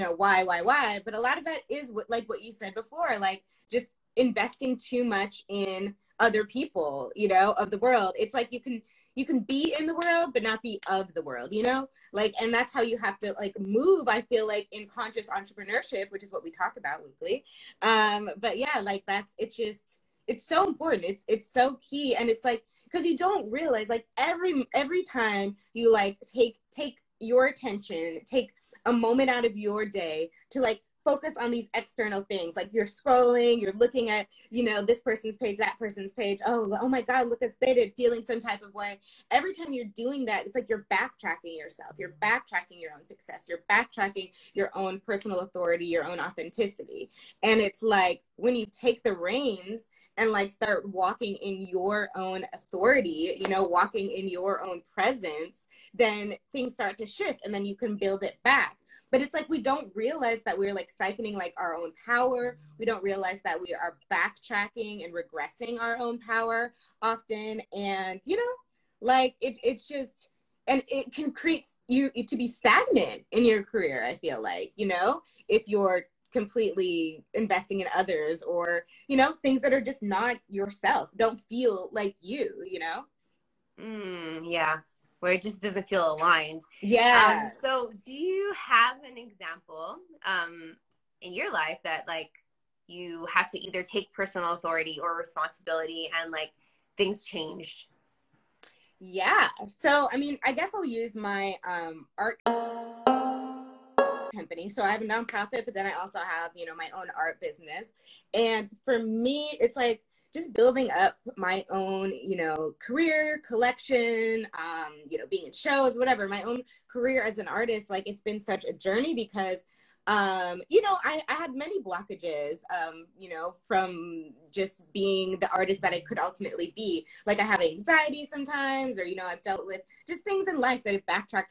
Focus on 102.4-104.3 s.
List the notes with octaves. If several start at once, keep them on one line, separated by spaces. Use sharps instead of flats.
A#3
C4
C#5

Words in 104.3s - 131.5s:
company. So, I have a nonprofit, but then I also have, you know, my own art business. And for me, it's like just building up my own, you know, career collection, um, you know, being in shows, whatever, my own career as an artist, like it's been such a journey because um, you know, I, I had many blockages, um, you know, from just being the artist that I could ultimately be. Like I have anxiety sometimes, or, you know, I've dealt with just things in life that have backtracked